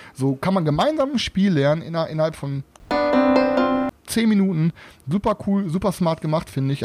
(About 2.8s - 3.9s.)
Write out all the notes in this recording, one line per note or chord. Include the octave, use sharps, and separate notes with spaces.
B3 D4
B3 C4
C5
C4 F4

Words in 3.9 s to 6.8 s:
10 Minuten. Super cool, super smart gemacht, finde ich.